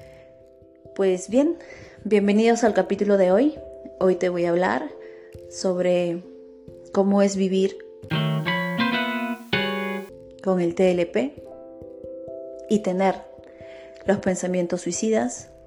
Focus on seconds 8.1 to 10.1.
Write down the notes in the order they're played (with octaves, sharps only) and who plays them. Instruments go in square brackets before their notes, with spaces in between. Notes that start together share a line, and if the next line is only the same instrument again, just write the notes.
[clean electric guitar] D#3 F#3 A3
F3 C#5 B5
A#3 C4 B4 C5
A#3 B3 F4 B4 E5 F#5
G3 F#4 G#4 B4 C#5 F#5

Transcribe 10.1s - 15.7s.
con el TLP y tener los pensamientos suicidas